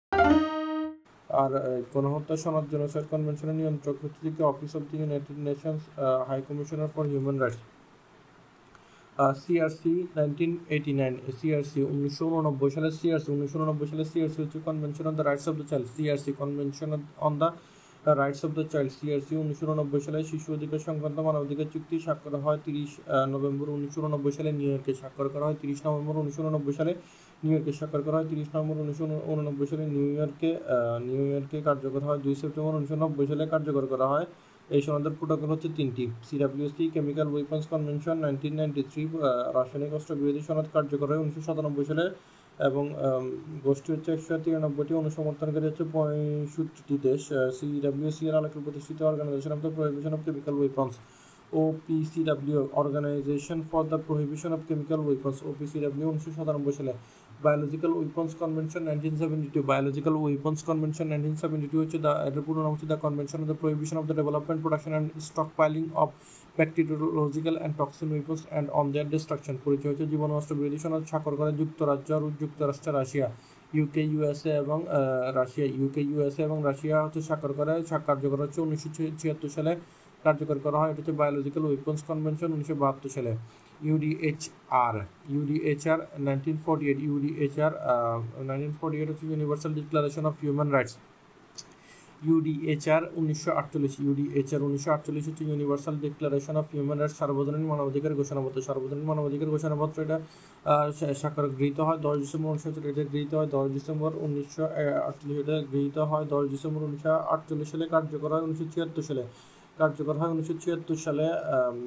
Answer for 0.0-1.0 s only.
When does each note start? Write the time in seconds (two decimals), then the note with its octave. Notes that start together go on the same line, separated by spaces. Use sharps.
0.12 G4
0.18 F5
0.24 D4
0.30 D#4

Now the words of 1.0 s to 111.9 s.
আর গণহত্যা সনদ, জেনোসাইড কনভেনশনের নিয়ন্ত্রক হচ্ছে যে office of the United Nations high commissioner for human rights CRC nineteen eighty nine CRC উনিশশো উননব্বই সালে CRC উনিশশো উননব্বই সালে সিআরসি হচ্ছে convention on the rights of the child CRC convention on the rights of the child CRC উনিশশো উননব্বই সালে শিশু অধিকার সংক্রান্ত মানবাধিকার চুক্তি স্বাক্ষর হয় তিরিশ নভেম্বর উনিশশো উননব্বই সালে, নিউ ইয়র্কে স্বাক্ষর করা হয় তিরিশ নভেম্বর উনিশশো উননব্বই সালে, নিউ ইয়র্কে স্বাক্ষর করা হয় তিরিশ নভেম্বর উনিশশো উননব্বই সালে, নিউ ইয়র্কে নিউ ইয়র্কে কার্যকর হয় দুই সেপ্টেম্বর উনিশশো নব্বই সালে কার্যকর করা হয়। এই সনদের প্রোটোকল হচ্ছে তিনটি। CWC chemical weapons convention nineteen ninety three রাসায়নিক অস্ত্র বিরোধী সনদ কার্যকর হয় উনিশশো সাতানব্বই সালে। এবং গোষ্ঠী হচ্ছে একশো তিরানব্বইটি, অনুসমর্থনকারী হচ্ছে পঁয়ষট্টিটি দেশ সিডাব্লিউসি এর আলোকে প্রতিষ্ঠিত organisation of the prohibition of chemical weapons OPCW organisation for the prohibition of chemical weapons O OPCW উনিশশো সাতানব্বই সালে। Biological weapons convention nineteen seventy two biological weapons convention nineteen seventy two হচ্ছে দ্য এটার পুরো নাম হচ্ছে the convention of the prohibition of the development production and stockpiling of bacteriological and toxin weapons and on their destruction পরিচয় হচ্ছে জীবন অস্ত্র বিরোধী স্বাক্ষর করে যুক্তরাজ্য আর যুক্তরাষ্ট্র, রাশিয়া ইউকে ইউএসএ এবং রাশিয়া ইউকে ইউএসএ এবং রাশিয়া হচ্ছে স্বাক্ষর করে কার্যকর হচ্ছে উনিশশো ছিয়াত্তর সালে। কার্যকর করা হয়, এটা হচ্ছে বায়োলজিক্যাল ওয়েপন্স কনভেনশন উনিশশো বাহাত্তর সালে। UDHR UDHR nineteen forty eight UDHR nineteen forty eight হচ্ছে Universal Declaration of Human Rights UDHR উনিশশো আটচল্লিশ ইউডিএইচআর উনিশশো আটচল্লিশ হচ্ছে Universal Declaration of Human Rights সার্বজনীন মানবাধিকার ঘোষণাপত্র সার্বজনীন মানবাধিকার ঘোষণাপত্র এটা স্বাক্ষর গৃহীত হয় দশ ডিসেম্বর উনিশশো এটা গৃহীত হয় দশ ডিসেম্বর উনিশশো আটচল্লিশ, এটা গৃহীত হয় দশ ডিসেম্বর উনিশশো আটচল্লিশ সালে, কার্যকর হয় উনিশশো ছিয়াত্তর সালে। কার্যকর হয় উনিশশো ছিয়াত্তর সালে